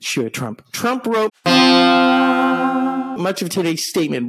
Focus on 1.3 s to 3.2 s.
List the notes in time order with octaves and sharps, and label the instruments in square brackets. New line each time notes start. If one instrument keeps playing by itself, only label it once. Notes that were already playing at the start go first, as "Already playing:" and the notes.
[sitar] F3 [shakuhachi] C4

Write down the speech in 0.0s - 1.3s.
shoe at Trump. Trump wrote